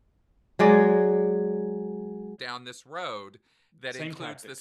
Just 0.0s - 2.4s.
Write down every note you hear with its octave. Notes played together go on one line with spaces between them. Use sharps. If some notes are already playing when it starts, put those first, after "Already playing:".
F#3 G#3 D5